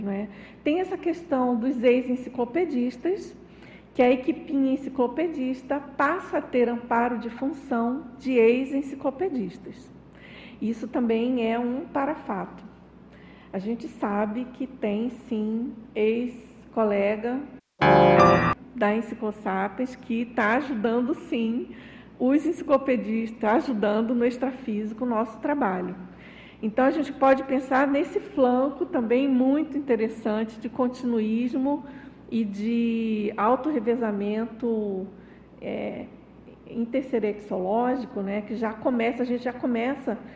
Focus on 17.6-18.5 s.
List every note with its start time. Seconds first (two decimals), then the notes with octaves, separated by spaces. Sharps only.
17.82 D2 F3 G3 G#5
18.16 A#1 E2 D6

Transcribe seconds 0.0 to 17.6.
Né? Tem essa questão dos ex-enciclopedistas, que a equipinha enciclopedista passa a ter amparo de função de ex-enciclopedistas. Isso também é um parafato. A gente sabe que tem sim ex colega